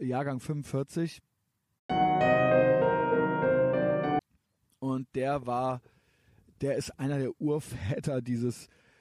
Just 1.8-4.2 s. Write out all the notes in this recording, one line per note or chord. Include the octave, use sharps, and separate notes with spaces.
D#3 F#3 F#5
C3 D#5
D#3 F#3 C5
C3 A#4
D#3 F#3 A#4
C3 C5
D#3 F#3 D5
D3 F#5